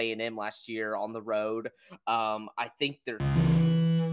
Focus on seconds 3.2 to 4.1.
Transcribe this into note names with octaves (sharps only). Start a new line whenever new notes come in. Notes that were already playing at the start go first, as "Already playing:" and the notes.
Already playing: C#2 C#3
E3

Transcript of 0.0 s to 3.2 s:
A&M last year on the road. Um, I think their